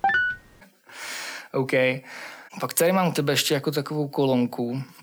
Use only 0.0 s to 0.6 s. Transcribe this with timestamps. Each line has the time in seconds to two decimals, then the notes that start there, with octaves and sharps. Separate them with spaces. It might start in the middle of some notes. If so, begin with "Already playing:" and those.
0.04 G5
0.09 A6
0.14 F#6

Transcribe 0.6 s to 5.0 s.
OK. Pak tady mám u tebe ještě jako takovou kolonku,